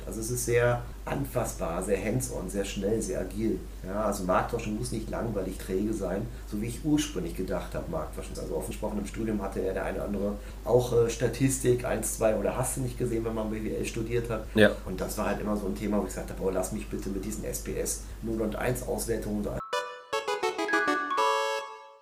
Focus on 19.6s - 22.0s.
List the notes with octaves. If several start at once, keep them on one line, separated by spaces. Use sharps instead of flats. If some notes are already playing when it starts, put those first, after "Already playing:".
Already playing: C#6 E6
B4 D5
A4 C#5
G#4 B4
F#4 A4
E4 G#4
G#6
E4 G#4 D6 F#6
D4 F#4 D6 F#6
C#6
A4 C#5 B5 D6